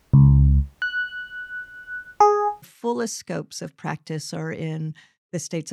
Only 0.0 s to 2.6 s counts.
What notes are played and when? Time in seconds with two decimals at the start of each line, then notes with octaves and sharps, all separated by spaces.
0.14 C#2
0.82 F#6
2.20 G#4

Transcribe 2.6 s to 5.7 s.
fullest scopes of practice are in the states